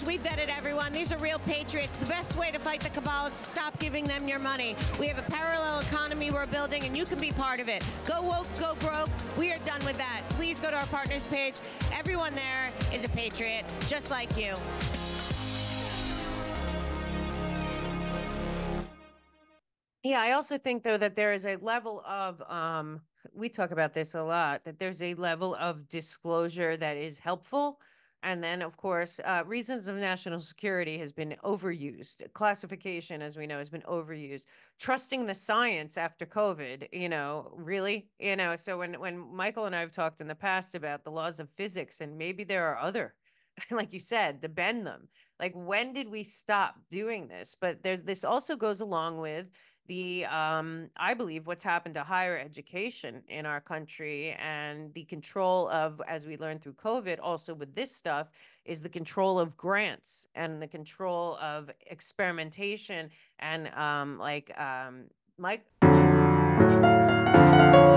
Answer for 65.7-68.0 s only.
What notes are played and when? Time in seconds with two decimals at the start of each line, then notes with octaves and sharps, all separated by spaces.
65.82 F2 D3 F#3
66.57 A2 F#3
66.83 F5
67.09 F5
67.26 F#5
67.34 F2 D3 F3 F5
67.53 F#5
67.59 F5
67.73 C#5